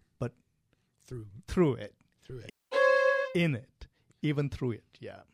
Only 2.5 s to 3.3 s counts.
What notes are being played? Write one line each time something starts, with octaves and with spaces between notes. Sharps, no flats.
C5 C#5